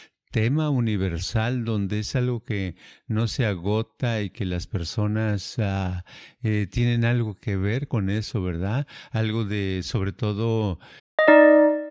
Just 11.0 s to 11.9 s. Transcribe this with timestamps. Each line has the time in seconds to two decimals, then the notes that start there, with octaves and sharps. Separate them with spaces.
11.19 D#5
11.28 D#4 D5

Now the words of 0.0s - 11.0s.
tema universal donde es algo que no se agota y que las personas ah, eh, tienen algo que ver con eso, ¿verdad? Algo de, sobre todo,